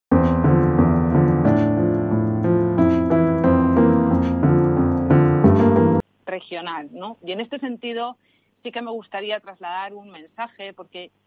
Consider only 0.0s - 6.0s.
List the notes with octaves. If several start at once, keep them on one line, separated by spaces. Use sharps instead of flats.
E2 C4
D3 F3
E2
D3 F3
A2 D4
F3
A2
F3
F2 E4
E3 E4
F2 C4
E3 A#3
F2
D3 F3
F2
D3 F3
G2 A3
A#3
E3 A#3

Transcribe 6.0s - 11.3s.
regional. Y en este sentido sí que me gustaría trasladar un mensaje porque